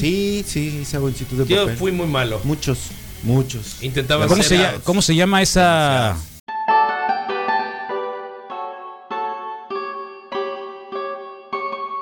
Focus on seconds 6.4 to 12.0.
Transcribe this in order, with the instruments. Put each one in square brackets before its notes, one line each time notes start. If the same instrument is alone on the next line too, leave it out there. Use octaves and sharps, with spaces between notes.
[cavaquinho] A5
F#4 A4 D5 A5
F#5
G5
G4 B4 D5 G5
A5
G5
G4 B4 D5
F#4 A4 C#5
F#4 A4 C#5 A5
G4 C#5
G4 C#5 B5
G4 C#5
G4 C#5 C#6
C#6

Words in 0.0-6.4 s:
Sí, sí, hice avioncitos de Yo papel. fui muy malo. Muchos, muchos. Intentaba ¿Cómo se, ¿Cómo se llama esa...?